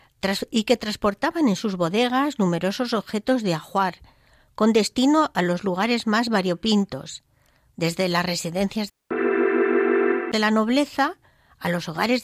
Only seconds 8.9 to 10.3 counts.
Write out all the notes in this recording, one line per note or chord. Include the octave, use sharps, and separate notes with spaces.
B3 E4 F4 G4 A4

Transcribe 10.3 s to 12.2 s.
de la nobleza a los hogares